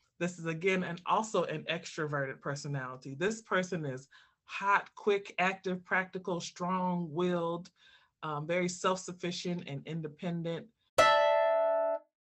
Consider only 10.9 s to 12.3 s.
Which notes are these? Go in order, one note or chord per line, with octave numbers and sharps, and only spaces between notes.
D4 E5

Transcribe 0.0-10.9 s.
This is again and also an extroverted personality. This person is hot, quick, active, practical, strong-willed, um, very self-sufficient and independent.